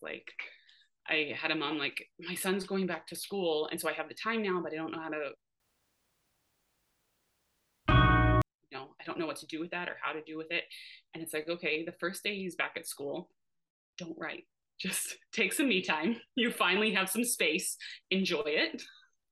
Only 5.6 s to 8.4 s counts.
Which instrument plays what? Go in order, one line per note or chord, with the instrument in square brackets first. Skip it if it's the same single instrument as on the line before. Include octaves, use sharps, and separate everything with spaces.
[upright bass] A#1 C#3 [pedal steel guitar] D#4 F#4 C#6